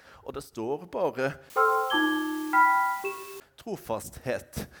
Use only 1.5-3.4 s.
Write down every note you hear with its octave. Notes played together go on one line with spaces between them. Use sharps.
A4 C5 G5 C6 E6 F6
D#4 F4 A5 D6 G#6 G7
G5 B5 F6 B6
G4 E7